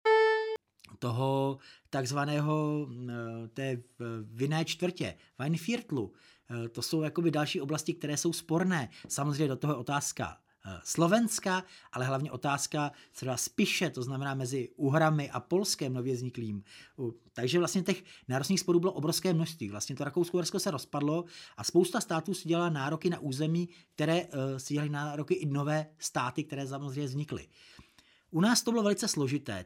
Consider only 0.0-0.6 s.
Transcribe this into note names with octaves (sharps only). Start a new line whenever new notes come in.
A4